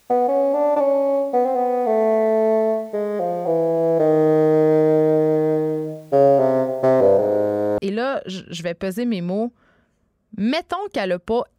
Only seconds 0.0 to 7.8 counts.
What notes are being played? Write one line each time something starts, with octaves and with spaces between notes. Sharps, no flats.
B3
C#4
D4
D4
C#4
B3
C4
B3
A3
G#3
F3
E3
D#3
C#3
C3
C3
G2
G#2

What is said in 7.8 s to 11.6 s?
Et là, je vais peser mes mots. Mettons qu'elle n'a pas